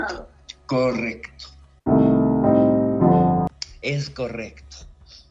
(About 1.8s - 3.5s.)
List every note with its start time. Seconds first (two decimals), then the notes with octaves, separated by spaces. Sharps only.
1.86 C2 C3 D#3 A3
2.43 A2 G3 C4 D#4
3.00 G1 F2 D3 F3 C4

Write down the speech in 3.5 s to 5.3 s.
Es correcto.